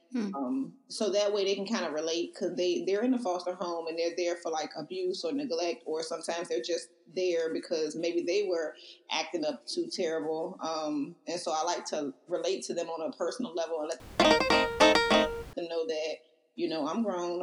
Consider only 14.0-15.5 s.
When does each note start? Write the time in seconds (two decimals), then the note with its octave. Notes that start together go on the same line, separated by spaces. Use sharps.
14.20 A3 C4 D#4 F4
14.31 A#4
14.40 C5
14.50 A3 C4 D#4 A#4
14.80 A3 C4 D#4 A4
14.95 A#4
15.10 A3 C4 D#4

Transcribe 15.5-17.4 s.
them know that you know, I'm grown.